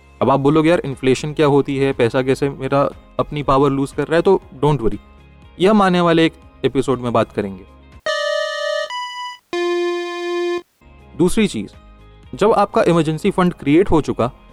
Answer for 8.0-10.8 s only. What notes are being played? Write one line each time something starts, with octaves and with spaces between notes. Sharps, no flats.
D5 D#5
B5
F4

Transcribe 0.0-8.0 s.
अब आप बोलोगे, यार इन्फ्लेशन क्या होती है? पैसा कैसे मेरा अपनी पावर लूज कर रहा है? तो डोंट वरी यह हम आने वाले एक एपिसोड में बात करेंगे।